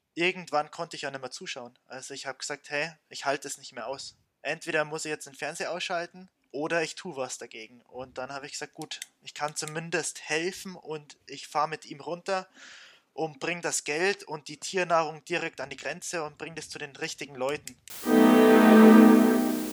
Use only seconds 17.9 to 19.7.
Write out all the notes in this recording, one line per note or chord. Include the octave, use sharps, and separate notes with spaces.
F#3 A3 B3 D#4 G4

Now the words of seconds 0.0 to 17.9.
irgendwann konnte ich ja nicht mehr zuschauen. Also ich habe gesagt, hey, ich halte es nicht mehr aus. Entweder muss ich jetzt den Fernseher ausschalten oder ich tue was dagegen. Und dann habe ich gesagt, gut, ich kann zumindest helfen und ich fahre mit ihm runter und bringe das Geld und die Tiernahrung direkt an die Grenze und bringe das zu den richtigen Leuten.